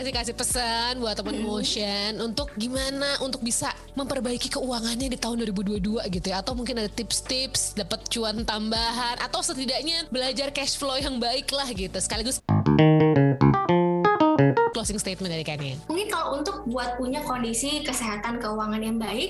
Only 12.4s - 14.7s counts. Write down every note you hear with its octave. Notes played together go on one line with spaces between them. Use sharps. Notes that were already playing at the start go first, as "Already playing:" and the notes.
G#1
D2
D#3
D#3
C#3
C#2
G4
F3
G#4
D#4
C#3
A#4